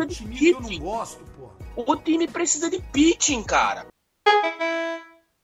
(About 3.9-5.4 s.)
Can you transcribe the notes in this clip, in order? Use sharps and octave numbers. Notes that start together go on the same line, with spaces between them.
G#4
E4
E4